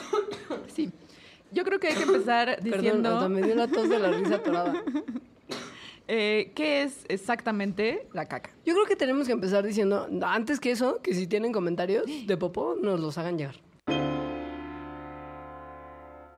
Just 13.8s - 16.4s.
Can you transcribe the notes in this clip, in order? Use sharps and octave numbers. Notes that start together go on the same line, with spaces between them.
D2 D3 C4 F4 D#7 G7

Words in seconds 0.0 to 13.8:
Sí. Yo creo que hay que empezar Perdón, diciendo hasta me dio la tos de la risa atorada. Eh, qué es exactamente la caca. Yo creo que tenemos que empezar diciendo, antes que eso, que si tienen comentarios de popó, nos los hagan llegar.